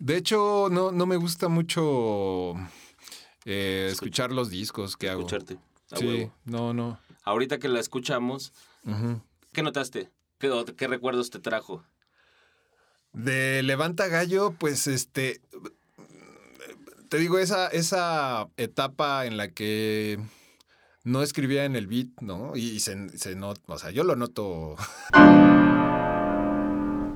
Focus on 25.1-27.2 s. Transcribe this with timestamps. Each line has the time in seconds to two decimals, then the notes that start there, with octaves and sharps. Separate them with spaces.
25.13 C#2 B2 F3 D4 C6 F#6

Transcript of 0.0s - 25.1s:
De hecho, no, no me gusta mucho eh, escuchar los discos que hago. Escucharte. a Sí, huevo. no, no. Ahorita que la escuchamos. ¿qué notaste? ¿Qué, qué recuerdos te trajo? De Levanta Gallo, pues este. te digo, esa, esa etapa en la que no escribía en el beat, ¿no? Y se, se nota, o sea, yo lo noto.